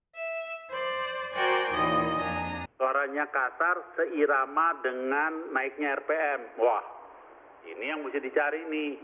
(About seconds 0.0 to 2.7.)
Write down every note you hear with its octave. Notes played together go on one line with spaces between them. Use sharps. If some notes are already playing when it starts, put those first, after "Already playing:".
E5
C5 D5
F#4 A#4 C5 D5 G5 G#5
D#2 A#2 E3 D#5
F2 D4 G#5 A#5